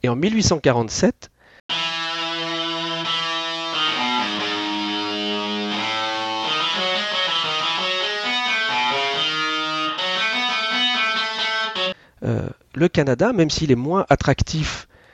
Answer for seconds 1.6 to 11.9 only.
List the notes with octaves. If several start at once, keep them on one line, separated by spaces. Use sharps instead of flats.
E3
E3
D#3
A2
B2
G#2
G#2
B2
A2
D#3
E3
G#3
F#3
G#3
F#3
E3
D#3
E3
F#3
G#3
B3
A3
B2
C#3
D#3
F#3
A3
B3
A3
B3
A3
A3
A3
F#3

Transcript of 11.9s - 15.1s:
euh, le Canada, même s'il est moins attractif